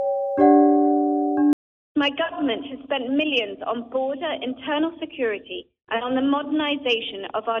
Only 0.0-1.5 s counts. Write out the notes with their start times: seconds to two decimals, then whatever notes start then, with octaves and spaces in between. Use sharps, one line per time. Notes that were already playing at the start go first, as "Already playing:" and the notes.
Already playing: C#5 G5
0.37 D4 G4 D5 F#5
1.37 D4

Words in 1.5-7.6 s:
My government has spent millions on border internal security and on the modernization of our